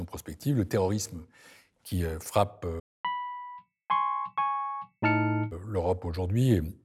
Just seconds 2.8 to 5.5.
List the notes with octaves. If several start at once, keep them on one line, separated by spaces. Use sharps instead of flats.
B5
G#5 C6 C#6
G#5 C#6
A2 D#4 A5 F6 C#7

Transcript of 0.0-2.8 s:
prospective. Le terrorisme qui frappe